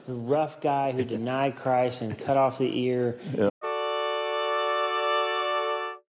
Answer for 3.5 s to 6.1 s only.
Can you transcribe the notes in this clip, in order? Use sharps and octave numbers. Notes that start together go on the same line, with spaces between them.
F#4 A4 D5